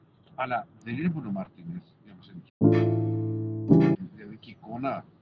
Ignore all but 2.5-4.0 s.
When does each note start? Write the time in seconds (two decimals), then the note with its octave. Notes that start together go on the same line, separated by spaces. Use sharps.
2.61 A2 E3 A3 D4 F4
3.68 C#3 E3 G3 D4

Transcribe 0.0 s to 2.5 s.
Αλλά δεν είναι μόνο ο Μαρτίνες για μας